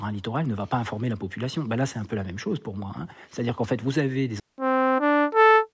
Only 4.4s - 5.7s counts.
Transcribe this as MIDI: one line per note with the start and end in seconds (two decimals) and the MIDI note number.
4.60 4.99 60
5.00 5.25 62
5.34 5.59 69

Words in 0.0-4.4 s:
un littoral, ne va pas informer la population. Ben là, c'est un peu la même chose pour moi. Hein. C'est-à-dire qu'en fait, vous avez des